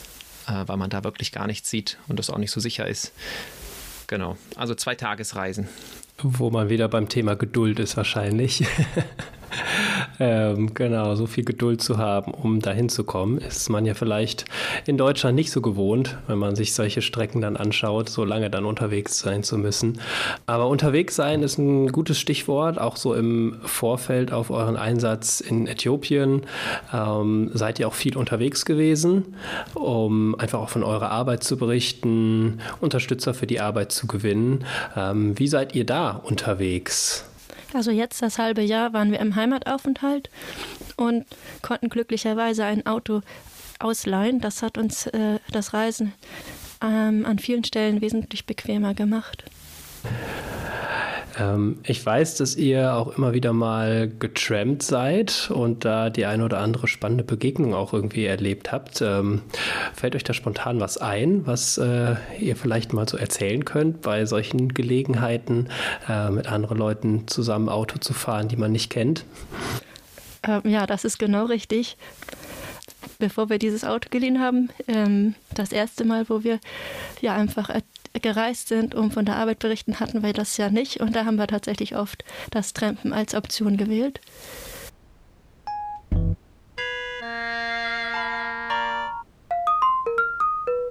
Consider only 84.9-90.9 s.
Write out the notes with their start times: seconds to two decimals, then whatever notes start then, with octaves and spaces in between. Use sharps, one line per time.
85.67 G#5
86.12 F#1 F2 E3
86.78 B4 G#6 C7 F7
87.22 A#3 F5
88.14 A5 B5
88.70 D5 A#5 C#6 F6
89.51 F5
89.67 D#6
89.82 C6
90.06 A#4
90.18 F6
90.40 D#6
90.67 B4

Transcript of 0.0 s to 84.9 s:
äh, weil man da wirklich gar nichts sieht und das auch nicht so sicher ist. Genau, also zwei Tagesreisen. Wo man wieder beim Thema Geduld ist wahrscheinlich. ähm, genau, so viel Geduld zu haben, um dahin zu kommen, ist man ja vielleicht in Deutschland nicht so gewohnt, wenn man sich solche Strecken dann anschaut, so lange dann unterwegs sein zu müssen. Aber unterwegs sein ist ein gutes Stichwort, auch so im Vorfeld auf euren Einsatz in Äthiopien. Ähm, seid ihr auch viel unterwegs gewesen, um einfach auch von eurer Arbeit zu berichten, Unterstützer für die Arbeit zu gewinnen. Ähm, wie seid ihr da unterwegs? Also jetzt das halbe Jahr waren wir im Heimataufenthalt und konnten glücklicherweise ein Auto ausleihen. Das hat uns äh, das Reisen ähm, an vielen Stellen wesentlich bequemer gemacht. Ähm, ich weiß, dass ihr auch immer wieder mal getrampt seid und da die eine oder andere spannende Begegnung auch irgendwie erlebt habt. Ähm, fällt euch da spontan was ein, was äh, ihr vielleicht mal so erzählen könnt bei solchen Gelegenheiten, äh, mit anderen Leuten zusammen Auto zu fahren, die man nicht kennt? Ähm, ja, das ist genau richtig bevor wir dieses Auto geliehen haben, ähm, das erste Mal, wo wir ja einfach gereist sind und von der Arbeit berichten, hatten wir das ja nicht. Und da haben wir tatsächlich oft das Trampen als Option gewählt.